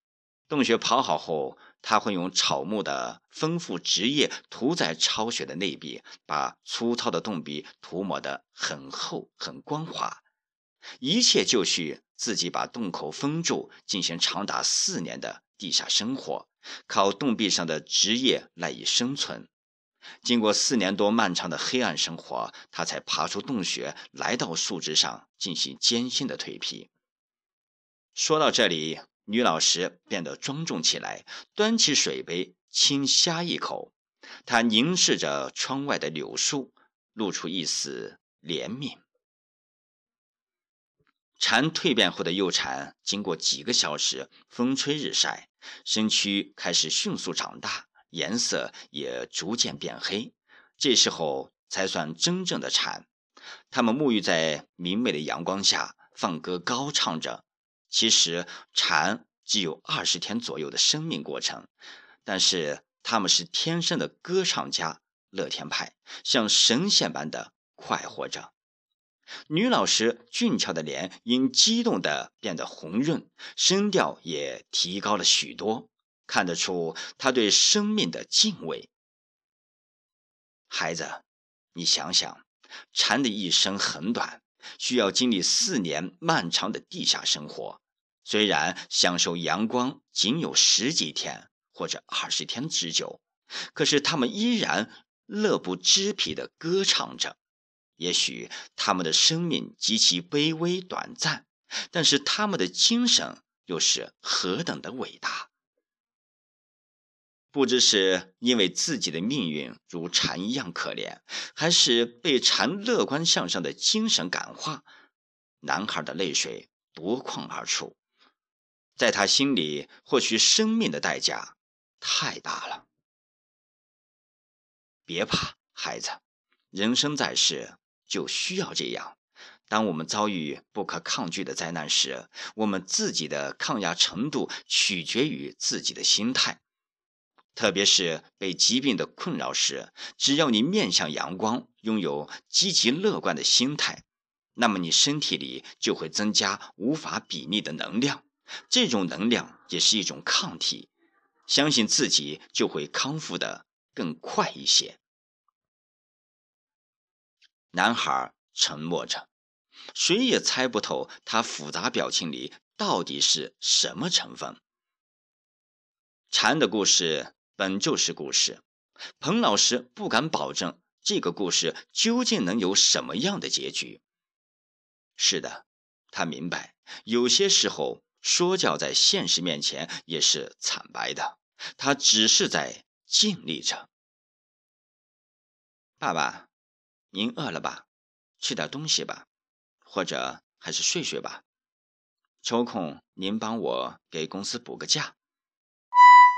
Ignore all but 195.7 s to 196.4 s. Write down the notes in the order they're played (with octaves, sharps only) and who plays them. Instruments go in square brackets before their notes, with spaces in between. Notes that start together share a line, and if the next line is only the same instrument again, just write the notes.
[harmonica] B5